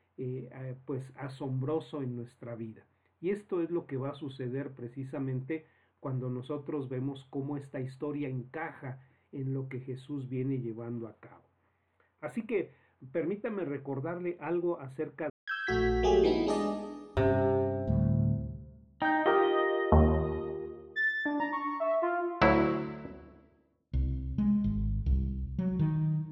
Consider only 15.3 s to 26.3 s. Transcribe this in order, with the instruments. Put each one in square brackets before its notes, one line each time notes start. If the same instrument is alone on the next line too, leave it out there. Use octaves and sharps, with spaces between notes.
[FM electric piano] E6 G6 G#6
A#1 A3 F#4 B6
F#3 A3 A#3 G4 G#4
E3 B3 D#4 E4
G#3 D4 G#4 D5 D#5
[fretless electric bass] G2 C#4 [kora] C3
[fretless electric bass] D2 A2 G3
[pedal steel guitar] D#4 [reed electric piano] G5 G6
[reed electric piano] F4 G4 A#4 [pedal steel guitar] D#5
[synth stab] D#2
[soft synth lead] A6
D4
A#5
C#6
E5
F4
[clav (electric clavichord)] D2 F#3 E4
[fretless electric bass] C2
G#3
G#1
C2
F#3
D#3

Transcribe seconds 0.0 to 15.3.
eh, pues asombroso en nuestra vida. Y esto es lo que va a suceder precisamente cuando nosotros vemos cómo esta historia encaja en lo que Jesús viene llevando a cabo. Así que permítame recordarle algo acerca